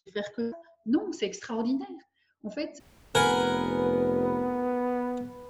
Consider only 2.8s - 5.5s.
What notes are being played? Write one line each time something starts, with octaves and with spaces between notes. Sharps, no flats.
F1 B3 A#4 B4 F#5 G#5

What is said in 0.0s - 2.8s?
vais faire que. Non, c'est extraordinaire. En fait,